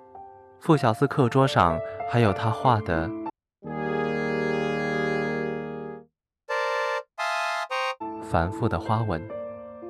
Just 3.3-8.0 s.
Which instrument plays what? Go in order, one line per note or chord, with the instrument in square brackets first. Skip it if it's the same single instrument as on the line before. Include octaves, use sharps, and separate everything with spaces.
[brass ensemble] D#2 G3 A#3 G#4
[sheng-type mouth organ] A#4 C5 D5 A5
E5 F5 G#5 A5 C6 D#6
C5 G5 A#5 C#6 D#6